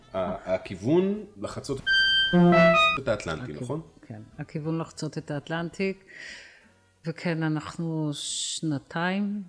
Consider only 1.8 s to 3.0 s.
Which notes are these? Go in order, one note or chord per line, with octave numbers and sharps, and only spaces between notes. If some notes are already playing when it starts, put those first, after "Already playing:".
G6
F3
E5
D#6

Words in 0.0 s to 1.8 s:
הכיוון לחצות